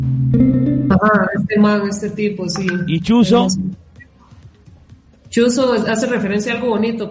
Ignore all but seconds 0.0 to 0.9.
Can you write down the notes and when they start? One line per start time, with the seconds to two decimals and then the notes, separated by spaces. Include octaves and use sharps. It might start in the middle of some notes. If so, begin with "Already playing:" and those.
Already playing: D2 C3
0.34 A#3
0.40 C4
0.54 C4
0.66 D4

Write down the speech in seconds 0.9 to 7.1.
Ajá, este man, este tipo, sí. ¿Y chuzo? Chuzo hace referencia a algo bonito.